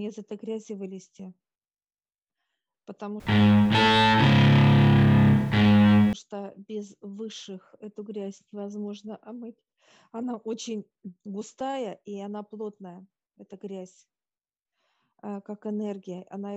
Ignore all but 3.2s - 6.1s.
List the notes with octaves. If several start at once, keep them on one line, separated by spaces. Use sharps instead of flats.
G#2
A2 A4
G#2 C#3
G#2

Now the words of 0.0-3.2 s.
из этой грязи вылезти, потому